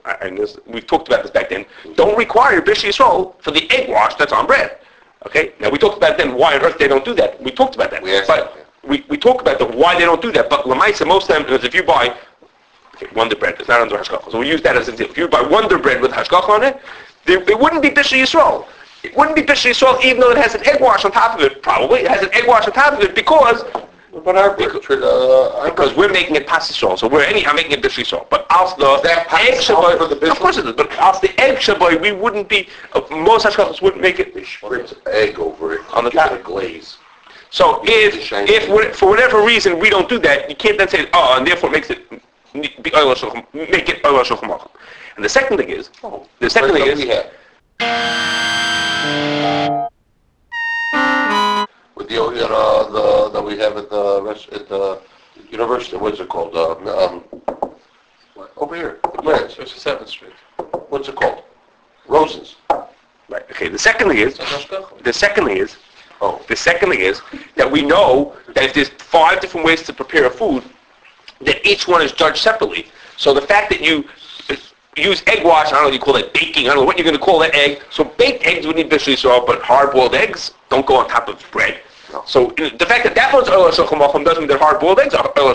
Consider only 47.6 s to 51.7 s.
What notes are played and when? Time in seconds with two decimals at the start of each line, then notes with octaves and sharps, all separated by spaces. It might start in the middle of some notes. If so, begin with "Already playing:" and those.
47.81 E3 G#3 A#3 G6
49.04 D3
49.42 G#4 F5 G5
50.53 A#5
50.93 C4 D4
51.28 G#3 B5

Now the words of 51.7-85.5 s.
with the, uh, the, that we have at the, rest- at the university, what is it called? Uh, um, over here, the breads. Fifty-seventh Street. What's it called? Roses. right, okay, the second thing is, the second thing is, Oh, the second thing is that we know that if there's five different ways to prepare a food, that each one is judged separately. So the fact that you use egg wash, I don't know what you call that, baking, I don't know what you're going to call that egg. So baked eggs would need bishul yisrael, but hard-boiled eggs don't go on top of bread. No. So the fact that that one's oil shulchan doesn't mean that hard-boiled eggs are oil